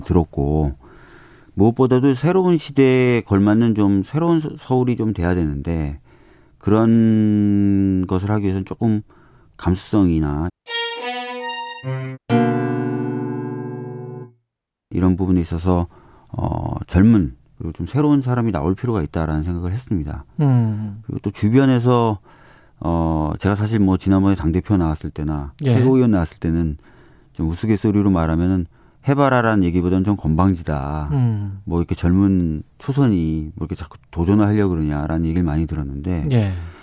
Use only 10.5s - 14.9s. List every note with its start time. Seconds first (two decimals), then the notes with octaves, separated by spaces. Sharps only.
10.69 A#4
11.01 B3
11.41 A#5
11.85 C3
12.29 B2 D3 A#3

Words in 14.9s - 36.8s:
이런 부분에 있어서 어 젊은 그리고 좀 새로운 사람이 나올 필요가 있다라는 생각을 했습니다. 음. 그리고 또 주변에서 어 제가 사실 뭐 지난번에 당 대표 나왔을 때나 예. 최고위원 나왔을 때는 좀 우스갯소리로 말하면은 해봐라라는 얘기보다는 좀 건방지다. 음. 뭐 이렇게 젊은 초선이 뭐 이렇게 자꾸 도전을 하려고 그러냐라는 얘기를 많이 들었는데 예.